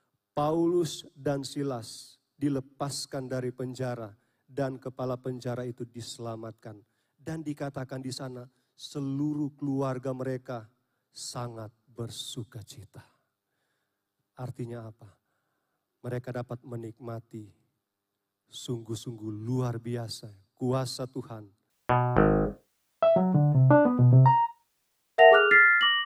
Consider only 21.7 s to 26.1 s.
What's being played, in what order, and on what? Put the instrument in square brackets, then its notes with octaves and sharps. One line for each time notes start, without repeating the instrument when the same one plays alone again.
[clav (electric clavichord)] B2
G#1
[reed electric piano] E5
F#3
D3
C3
D4
B3
B2
C3
A#5
[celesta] A#4 E5 F#5 A5 A#6 F7
G#4 A4 D6 F6 F#6 F7
F6 A6 B6 C7
D6 A#6 F#7